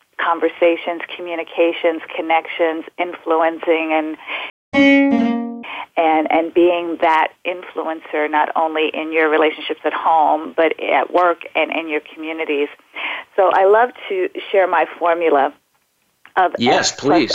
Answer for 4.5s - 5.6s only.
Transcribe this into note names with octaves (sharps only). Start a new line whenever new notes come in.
C#4
A#3